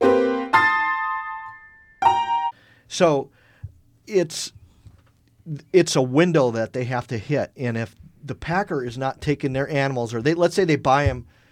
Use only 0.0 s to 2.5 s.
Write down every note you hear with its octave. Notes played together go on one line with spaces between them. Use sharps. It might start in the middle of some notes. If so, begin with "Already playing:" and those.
A#3 C4 G4 B4
A5 C6 D#6 A6 C7
G5 A#5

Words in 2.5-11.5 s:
So it's it's a window that they have to hit and if the packer is not taking their animals or they let's say they buy them